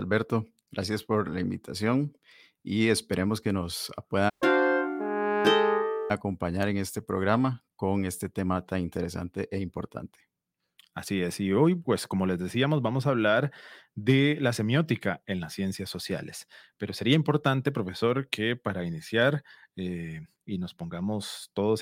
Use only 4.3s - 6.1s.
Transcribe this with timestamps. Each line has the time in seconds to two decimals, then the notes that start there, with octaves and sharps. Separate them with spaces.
4.43 D4 F#4 C5 F5
5.01 G#3
5.45 G4 A4 D#5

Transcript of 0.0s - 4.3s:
Alberto. Gracias por la invitación y esperemos que nos pueda